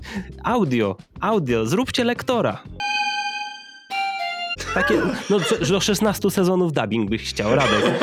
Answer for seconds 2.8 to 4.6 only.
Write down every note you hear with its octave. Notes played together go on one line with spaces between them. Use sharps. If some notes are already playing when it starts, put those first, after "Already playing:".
Already playing: G#5 G6
G5 F6
F5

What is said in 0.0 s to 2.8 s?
Audio, audio, zróbcie lektora.